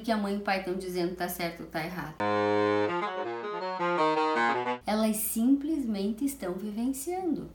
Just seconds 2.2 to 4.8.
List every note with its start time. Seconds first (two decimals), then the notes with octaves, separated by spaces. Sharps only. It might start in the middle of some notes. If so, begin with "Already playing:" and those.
Already playing: G#2
2.87 F3
3.01 G#3
3.05 F#3
3.16 G#2
3.24 A#2
3.42 G#3
3.52 F3
3.60 F#3
3.79 F3
3.98 D#3
4.16 D#3
4.35 A#2
4.47 C#3
4.54 B2
4.65 B2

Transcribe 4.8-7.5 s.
Elas simplesmente estão vivenciando.